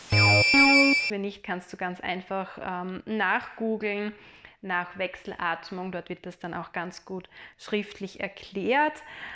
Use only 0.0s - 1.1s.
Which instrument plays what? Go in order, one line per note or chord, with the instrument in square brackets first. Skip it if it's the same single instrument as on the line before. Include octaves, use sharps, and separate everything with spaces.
[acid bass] G#2 [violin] D7 E7
[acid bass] C#4